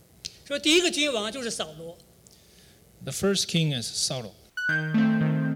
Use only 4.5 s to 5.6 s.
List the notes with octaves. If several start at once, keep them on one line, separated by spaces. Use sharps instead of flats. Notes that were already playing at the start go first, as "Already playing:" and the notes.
F#6
D#3 G6
A3 C4
D#3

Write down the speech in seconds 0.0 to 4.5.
说第一个君王就是扫罗，The first king is Saul.